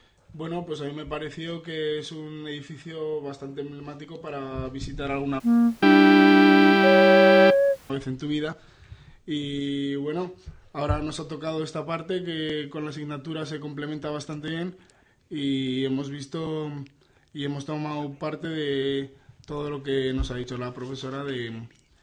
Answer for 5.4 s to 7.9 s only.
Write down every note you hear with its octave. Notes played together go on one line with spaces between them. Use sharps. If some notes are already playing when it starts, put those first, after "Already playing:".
A#3
G3 D4 E4 G4
C#5